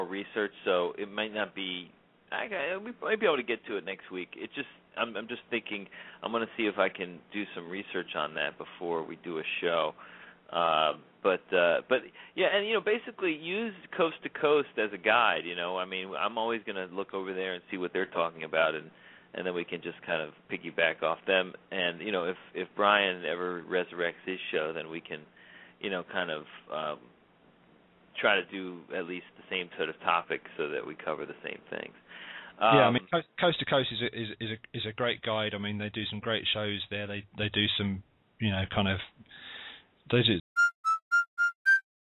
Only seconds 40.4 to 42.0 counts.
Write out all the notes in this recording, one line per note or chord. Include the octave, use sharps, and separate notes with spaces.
F6
E6
F6
F6
G6